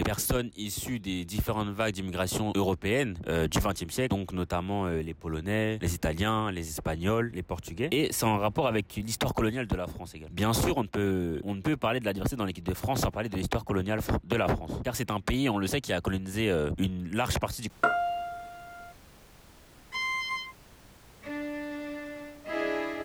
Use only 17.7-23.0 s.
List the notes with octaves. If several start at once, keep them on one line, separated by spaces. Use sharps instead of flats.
F5
C6
D4
D4 E4 G#4 D#5